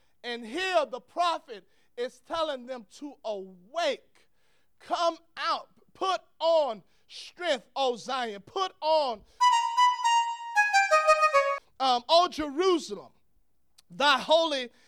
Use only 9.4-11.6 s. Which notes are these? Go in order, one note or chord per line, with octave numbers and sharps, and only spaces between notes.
B5
A#5
B5
A#5
G#5
G5
D#5
D#5
D#5
C#5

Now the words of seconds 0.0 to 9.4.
and here the prophet is telling them to awake, come out, put on strength, O Zion, put on,